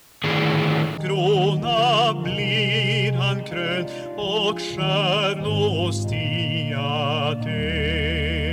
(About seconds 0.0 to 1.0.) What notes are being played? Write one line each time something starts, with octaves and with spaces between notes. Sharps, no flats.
A2 D3 D#3 D4 G#4